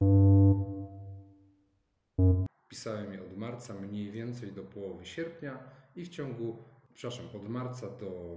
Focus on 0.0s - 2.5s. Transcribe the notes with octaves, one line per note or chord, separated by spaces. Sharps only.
G2
F#2